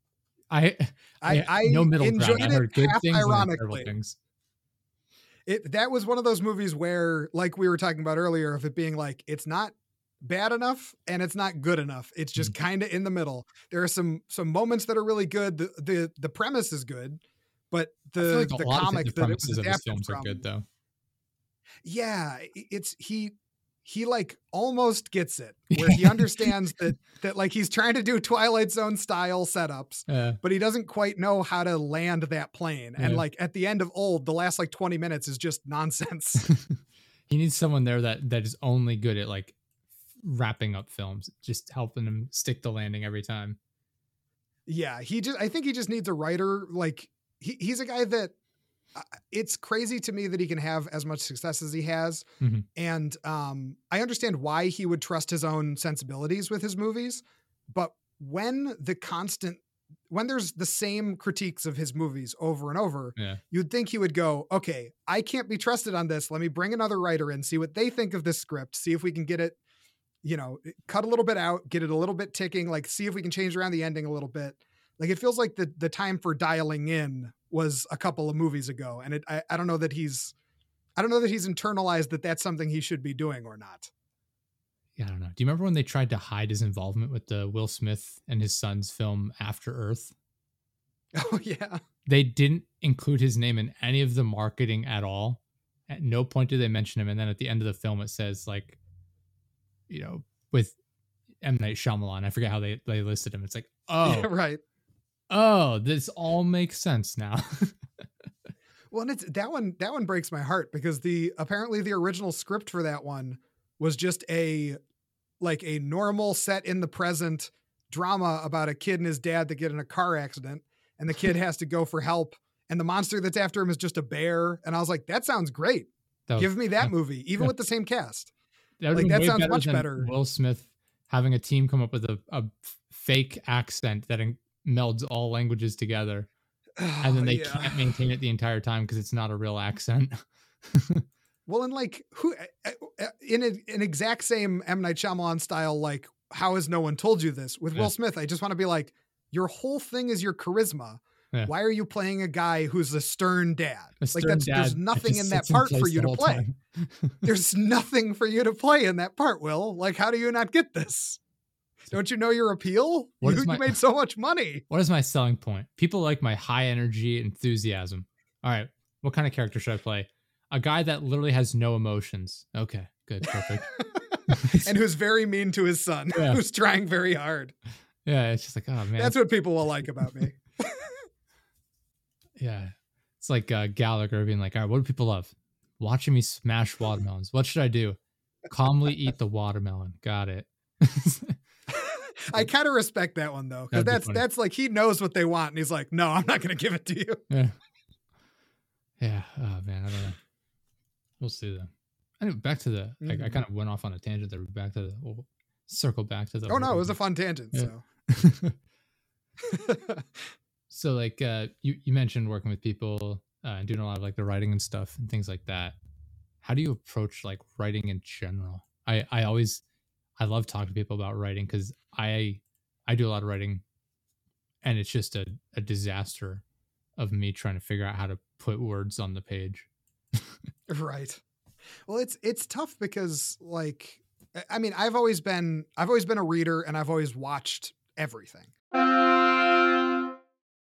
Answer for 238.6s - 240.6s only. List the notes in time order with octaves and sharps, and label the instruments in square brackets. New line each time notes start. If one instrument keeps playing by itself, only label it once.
[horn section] C4 F4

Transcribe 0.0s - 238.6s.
I I, I no middle enjoyed ground. I heard good things and then terrible things. It that was one of those movies where, like we were talking about earlier, of it being like it's not bad enough and it's not good enough. It's just Mm-hmm. kind of in the middle. There are some some moments that are really good. The the the premise is good, but the like the a lot of comic the that it premises was of his adapted films are from, good though. yeah, it's he he like almost gets it where he understands that that like he's trying to do Twilight Zone style setups Uh, but he doesn't quite know how to land that plane. And like at the end of old, the last like 20 minutes is just nonsense. he needs someone there that that is only good at like wrapping up films, just helping him stick the landing every time. yeah, he just I think he just needs a writer like he, he's a guy that it's crazy to me that he can have as much success as he has. Mhm. And um I understand why he would trust his own sensibilities with his movies, but when the constant when there's the same critiques of his movies over and over, Yeah. you'd think he would go, okay, I can't be trusted on this. Let me bring another writer in, see what they think of this script, see if we can get it, you know, cut a little bit out, get it a little bit ticking, like see if we can change around the ending a little bit. Like it feels like the the time for dialing in was a couple of movies ago, and it I, I don't know that he's I don't know that he's internalized that that's something he should be doing or not. Yeah, I don't know. Do you remember when they tried to hide his involvement with the Will Smith and his son's film After Earth? Oh yeah, They didn't include his name in any of the marketing at all. At no point did they mention him. And then at the end of the film, it says like, you know, with M Night Shyamalan. I forget how they they listed him. It's like, oh, Yeah, right. Oh, this all makes sense now. Well, and it's that one. That one breaks my heart because the apparently the original script for that one was just a like a normal set in the present drama about a kid and his dad that get in a car accident, and the kid has to go for help, and the monster that's after him is just a bear. And I was like, that sounds great. That was- Give me that yeah. movie, even Yeah. with the same cast. That, Like, that sounds sounds much better. Will Smith having a team come up with a, a fake accent that in- melds all languages together, and then they Yeah. can't maintain it the entire time because it's not a real accent. Well, and like who uh, uh, in a, an exact same M Night Shyamalan style, like how has no one told you this? With Yeah. Will Smith, I just want to be like, your whole thing is your charisma. Yeah. Why are you playing a guy who's a stern dad? A like that's dad there's nothing just in that part for you to play. there's nothing for you to play in that part, Will. Like, how do you not get this? Don't you know your appeal? What You, my- you made so much money. What is my selling point? People like my high energy enthusiasm. All right, what kind of character should I play? A guy that literally has no emotions. Okay, good, perfect. and who's very mean to his son, Yeah. who's trying very hard. yeah, it's just like, oh man, That's what people will like about me. yeah. It's like uh, Gallagher being like, all right, what do people love? Watching me smash watermelons. What should I do? Calmly eat the watermelon. Got it. I kind of respect that one though, because That'd be that's that's like he knows what they want, and he's like, "No, I'm not going to give it to you." yeah. Yeah. Oh man, I don't know. We'll see though. Anyway, back to the. I, I kind of went off on a tangent there. Back to the. We'll circle back to the. Oh no, it was a fun tangent. Yeah. So so like uh you you mentioned working with people uh, and doing a lot of like the writing and stuff and things like that how do you approach like writing in general i i always i love talking to people about writing because i i do a lot of writing and it's just a, a disaster of me trying to figure out how to put words on the page right. Well, it's it's tough because like I- mean, I've always been I've always been a reader, and I've always watched everything.